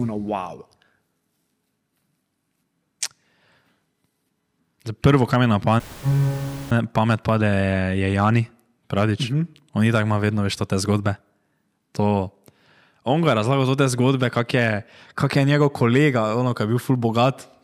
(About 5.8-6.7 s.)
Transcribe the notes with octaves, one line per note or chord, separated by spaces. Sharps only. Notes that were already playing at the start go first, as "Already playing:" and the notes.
C#3